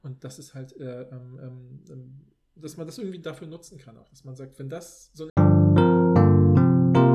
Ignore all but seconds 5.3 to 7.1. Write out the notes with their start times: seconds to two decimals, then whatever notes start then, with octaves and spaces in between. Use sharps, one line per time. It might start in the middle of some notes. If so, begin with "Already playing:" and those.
5.37 G2 D3 F3 D4
5.76 F3 C4 A#4
6.16 G2 D3 A#3 F4
6.55 C3 F3 C4
6.95 C3 A#3 F4 A#4